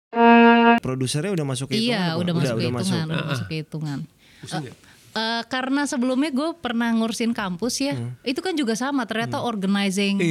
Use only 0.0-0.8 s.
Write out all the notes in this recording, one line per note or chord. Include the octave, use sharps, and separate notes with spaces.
A#3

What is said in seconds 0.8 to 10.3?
Produsernya udah masuk ke hitungan? iya apa? udah, masuk ke hitungan masuk. udah masuk ke hitungan Pusing nggak? Eh, karena sebelumnya gue pernah ngurusin kampus ya, itu kan juga sama. Ternyata organizing Hmm.